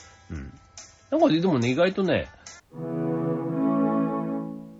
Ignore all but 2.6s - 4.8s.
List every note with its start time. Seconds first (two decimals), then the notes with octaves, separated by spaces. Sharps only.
2.70 C#3 E3 B3
3.47 E3 A3 C#4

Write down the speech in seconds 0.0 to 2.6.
うん。なんかでもね、意外とね、